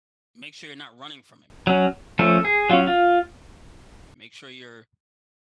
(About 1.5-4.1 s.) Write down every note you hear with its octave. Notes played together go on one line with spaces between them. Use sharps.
F#3 C#4
F3 A3 C#4 A4
G#4
F#3 C#4 F4
F4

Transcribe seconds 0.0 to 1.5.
Make sure you're not running from it.